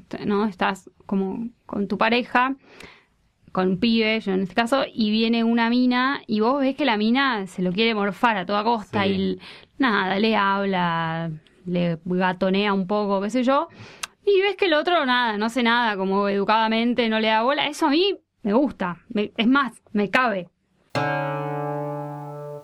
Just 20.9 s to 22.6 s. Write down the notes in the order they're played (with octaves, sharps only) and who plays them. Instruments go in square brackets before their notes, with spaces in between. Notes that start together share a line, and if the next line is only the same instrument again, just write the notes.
[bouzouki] D3 [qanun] C#4 D#4 [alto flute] G#5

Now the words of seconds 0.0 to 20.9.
¿no? Estás como con tu pareja, con un pibe, yo en este caso, y viene una mina y vos ves que la mina se lo quiere morfar a toda costa Sí. y nada, le habla, le gatonea un poco, qué sé yo, y ves que el otro nada, no hace nada, como educadamente no le da bola. Eso a mí me gusta, me- es más, me cabe,